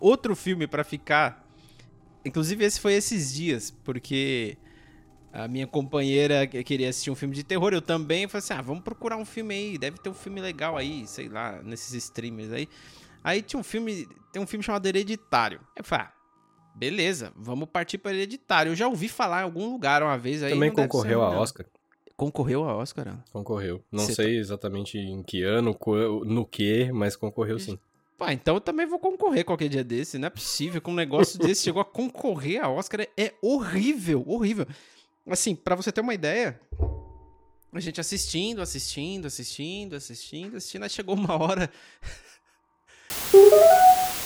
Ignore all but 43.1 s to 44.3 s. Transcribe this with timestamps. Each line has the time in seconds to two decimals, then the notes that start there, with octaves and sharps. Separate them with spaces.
43.34 G4
43.43 G#4
43.52 D#5
43.61 E5
43.70 F#5